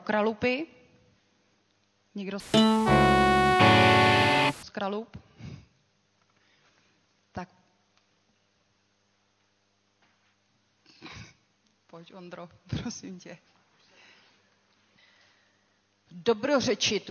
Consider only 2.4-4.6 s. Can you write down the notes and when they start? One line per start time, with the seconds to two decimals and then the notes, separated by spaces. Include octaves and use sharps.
2.54 A3 B5
2.88 C#2 E4 F#4 C5
3.60 F#2 A2 C#3 D4 C#5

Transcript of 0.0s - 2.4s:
kralupy. Někdo